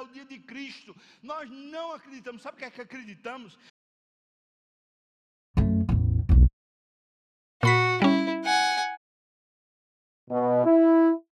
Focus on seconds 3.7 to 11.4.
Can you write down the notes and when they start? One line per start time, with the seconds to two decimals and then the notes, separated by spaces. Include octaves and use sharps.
5.57 F#2 A3
5.89 A1 E2
6.29 B1 E2
7.63 A#2 F#4 B5 B6
8.02 G3 C#4 E4
8.45 F#5 G#5
10.31 B2
10.65 E4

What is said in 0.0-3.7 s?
o dia de Cristo. Nós não acreditamos. Sabe o que é que acreditamos?